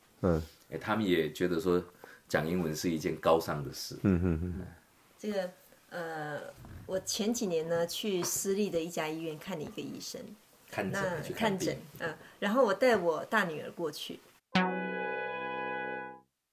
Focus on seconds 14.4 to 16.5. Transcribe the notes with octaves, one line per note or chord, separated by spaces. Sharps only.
C2 F#3 B4 G#5